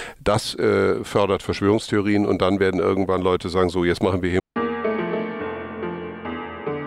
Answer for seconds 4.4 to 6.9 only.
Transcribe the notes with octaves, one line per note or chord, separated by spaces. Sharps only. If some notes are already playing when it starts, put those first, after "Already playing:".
E2 A#3
A3
F3
A3
F1
F3
E2
D3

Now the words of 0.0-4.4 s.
Das äh, fördert Verschwörungstheorien und dann werden irgendwann Leute sagen, so jetzt machen wir hier